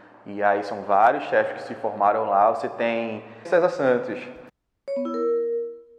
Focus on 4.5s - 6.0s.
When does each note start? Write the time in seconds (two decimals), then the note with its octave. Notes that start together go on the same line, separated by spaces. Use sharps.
4.88 C#5
4.96 B3
5.05 E4
5.14 A#4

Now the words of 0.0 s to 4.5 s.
E aí são vários chefes que se formaram lá. Você tem César Santos,